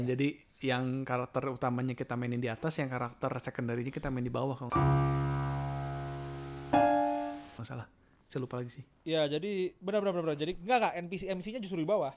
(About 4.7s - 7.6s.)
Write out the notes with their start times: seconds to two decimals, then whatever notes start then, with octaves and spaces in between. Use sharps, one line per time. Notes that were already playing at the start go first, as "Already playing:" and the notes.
4.72 C#2 D6
6.73 D4 F5 G#5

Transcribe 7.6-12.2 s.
nggak salah. Saya lupa lagi sih. Ya, jadi benar-benar benar. Jadi enggak enggak NPC MC-nya justru di bawah.